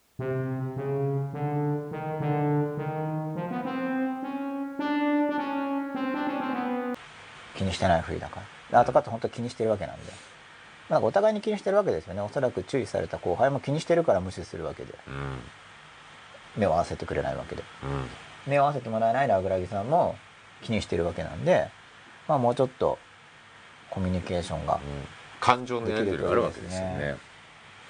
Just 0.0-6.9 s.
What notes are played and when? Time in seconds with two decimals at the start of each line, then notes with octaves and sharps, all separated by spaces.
0.19 C3
0.76 C#3
1.33 D3
1.91 D#3
2.20 D3
2.77 D#3
3.36 F3
3.51 B3
3.65 C4
4.23 C#4
4.79 D4
5.29 D4
5.38 C#4
5.95 C4
6.14 D4
6.27 C#4
6.40 C4
6.53 B3